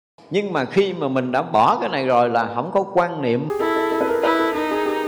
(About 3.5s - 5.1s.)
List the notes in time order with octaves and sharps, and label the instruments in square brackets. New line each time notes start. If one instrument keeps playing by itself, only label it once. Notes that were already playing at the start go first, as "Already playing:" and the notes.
Already playing: [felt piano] G4 G#4
[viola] E4 [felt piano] A4
[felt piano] A4
A4
B4
A#4
[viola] E4 [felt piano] B4
[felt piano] A4
[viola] D#4 [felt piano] A#4
[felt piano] G#4
G4